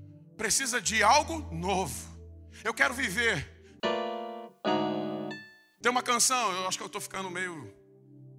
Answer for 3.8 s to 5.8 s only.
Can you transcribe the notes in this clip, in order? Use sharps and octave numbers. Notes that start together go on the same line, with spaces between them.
A3 A#3 F4 B4 D5
D2 G#2 D3 G#4 A#5
A5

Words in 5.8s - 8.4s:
Tem uma canção, eu acho que eu estou ficando meio